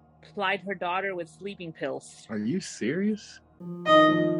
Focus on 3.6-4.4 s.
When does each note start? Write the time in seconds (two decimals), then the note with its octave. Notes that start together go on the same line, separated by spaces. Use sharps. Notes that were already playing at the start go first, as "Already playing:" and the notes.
Already playing: F3
3.86 D#3 D#5
4.08 F3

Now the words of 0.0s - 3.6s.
plied her daughter with sleeping pills. Are you serious?